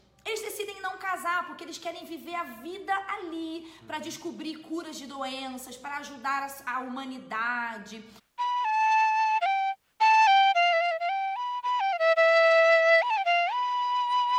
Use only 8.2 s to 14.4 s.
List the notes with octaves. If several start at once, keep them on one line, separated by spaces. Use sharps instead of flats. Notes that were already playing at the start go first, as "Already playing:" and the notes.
B5
A5
F5
G5
A5
G5
F5
E5
F5
E5
F5
G5
B5
B5
G5
F5
E5
E5
B5
A5
G5
F5
B5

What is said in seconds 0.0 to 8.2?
Eles decidem não casar porque eles querem viver a vida ali para descobrir curas de doenças, para ajudar a, a humanidade.